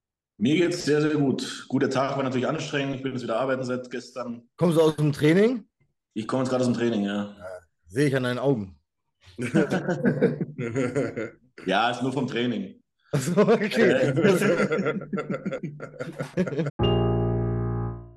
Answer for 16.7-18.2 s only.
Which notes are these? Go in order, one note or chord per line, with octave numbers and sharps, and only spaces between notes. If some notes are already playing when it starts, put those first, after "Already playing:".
A#1 G4 G#4 F7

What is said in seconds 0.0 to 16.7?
Mir geht's sehr, sehr gut. Guter Tag war natürlich anstrengend. Ich bin jetzt wieder arbeiten seit gestern. Kommst du aus dem Training? Ich komme jetzt gerade aus dem Training, ja. Sehe ich an deinen Augen. Ja, ist nur vom Training. Achso, okay.